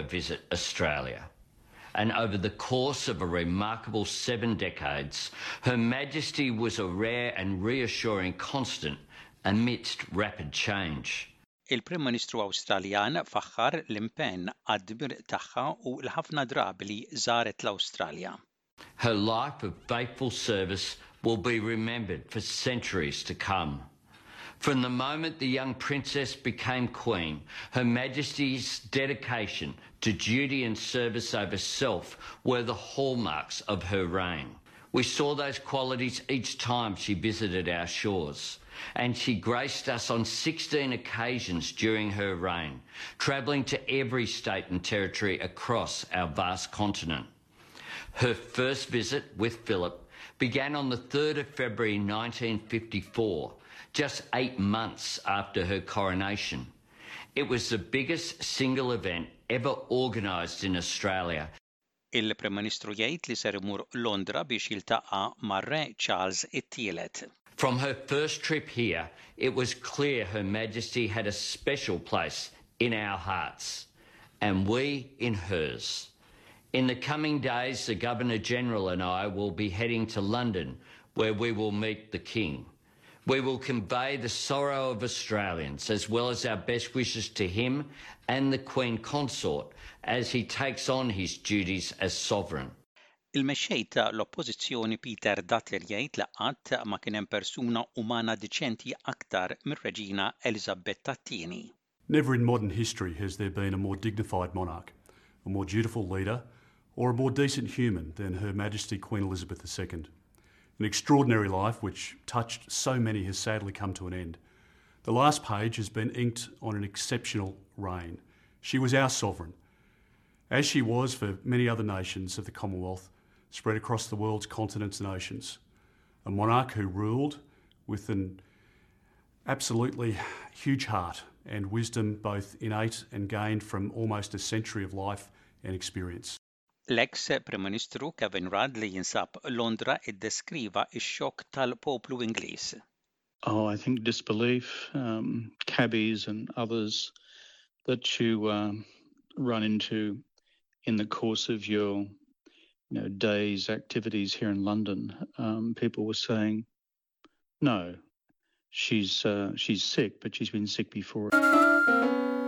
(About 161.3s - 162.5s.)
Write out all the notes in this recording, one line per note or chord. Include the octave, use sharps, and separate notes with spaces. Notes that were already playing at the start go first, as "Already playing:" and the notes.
C#4 D#4 F6
F6
D4 E4 E6
F6
A#3 C4
B3 C#4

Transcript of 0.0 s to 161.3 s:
visit Australia. And over the course of a remarkable seven decades, Her Majesty was a rare and reassuring constant amidst rapid change. Il-Prim Ministru Awstraljan faħħar l-impenn għad-dmir tagħha u l-ħafna drabi li żaret l-Awstralja. Her life of faithful service will be remembered for centuries to come. From the moment the young princess became queen, Her Majesty's dedication to duty and service over self were the hallmarks of her reign. We saw those qualities each time she visited our shores, and she graced us on 16 occasions during her reign, travelling to every state and territory across our vast continent. Her first visit with Philip began on the 3rd of February 1954 just eight months after her coronation. It was the biggest single event ever organised in Australia. Il-Prim Ministru jgħid li ser imur Londra biex jiltaqa' mar-Re Charles it-tielet. From her first trip here, it was clear Her Majesty had a special place in our hearts, and we in hers. In the coming days, the Governor General and I will be heading to London, where we will meet the King. We will convey the sorrow of Australians as well as our best wishes to him and the Queen Consort as he takes on his duties as sovereign. Il-mexxej ta' l-Oppożizzjoni Peter Dutton jgħid li qatt ma kien hemm persuna umana diċenti aktar mir-Reġina Elisabetta II. Never in modern history has there been a more dignified monarch, a more dutiful leader, or a more decent human than Her Majesty Queen Elizabeth II. An extraordinary life which touched so many has sadly come to an end. The last page has been inked on an exceptional reign. She was our sovereign, as she was for many other nations of the Commonwealth spread across the world's continents and oceans. A monarch who ruled with an absolutely huge heart and wisdom both innate and gained from almost a century of life and experience. L-ex Prim Ministru Kevin Rudd li jinsab Londra iddeskriva x-xokk tal-poplu Ingliż. Oh, I think disbelief, um, cabbies and others that you um, run into in the course of your you know, day's activities here in London. Um, people were saying, no, she's uh, she's sick, but she's been sick before